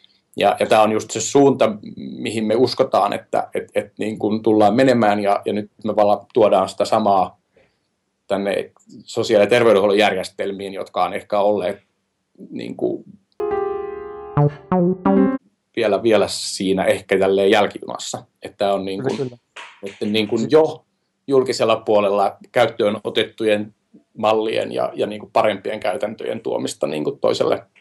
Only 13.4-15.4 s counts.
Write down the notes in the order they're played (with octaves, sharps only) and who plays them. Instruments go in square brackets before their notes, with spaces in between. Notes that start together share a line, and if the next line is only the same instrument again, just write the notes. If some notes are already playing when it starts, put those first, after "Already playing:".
Already playing: [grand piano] F4 G4 G#4
G4
[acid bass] D3
F#3
F3
F#3
[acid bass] G3 [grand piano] C#4
[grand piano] C4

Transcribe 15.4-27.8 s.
vielä, vielä siinä ehkä tälleen jälkijunassa. Että on niin kuin, että niin kuin jo julkisella puolella käyttöön otettujen mallien ja, ja niin kuin parempien käytäntöjen tuomista niin kuin toiselle,